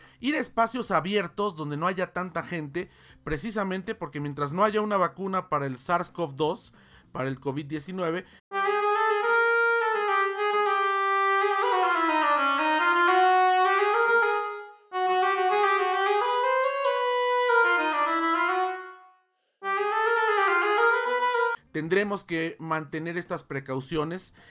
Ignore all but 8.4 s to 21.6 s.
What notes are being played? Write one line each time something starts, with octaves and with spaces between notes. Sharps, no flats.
G4
G#4
G#4
A4
G#4
A#4
A4
G#4
G4
G#4
G#4
G4
G#4
G4
B4
F#4
F4
E4
D#4
D4
C#4
D#4
F4
F4
F#4
G4
G#4
A#4
A#4
G#4
F#4
F#4
G4
F#4
G#4
G4
F#4
G4
G#4
B4
C5
C#5
B4
A#4
F4
D#4
D4
E4
E4
F4
F#4
G4
G#4
A4
A#4
A4
G#4
G4
F4
G#4
A#4
B4
B4
B4
A#4